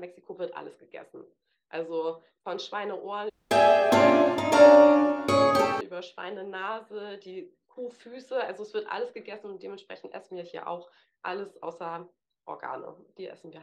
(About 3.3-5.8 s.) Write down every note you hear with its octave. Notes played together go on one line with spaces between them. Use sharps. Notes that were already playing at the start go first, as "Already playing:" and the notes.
G4 G#4 D5 E5 G5
C3 C#4 D4 F4
D#4
F#2 C#4 D4 D5 F5 A#5
C#3 G#4 C#5
G4 A4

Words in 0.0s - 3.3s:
Mexiko wird alles gegessen. Also von Schweineohren